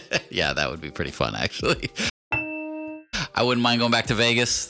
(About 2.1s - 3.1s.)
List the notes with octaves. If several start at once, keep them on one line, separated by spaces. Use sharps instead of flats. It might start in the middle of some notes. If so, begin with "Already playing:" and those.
D#4 E7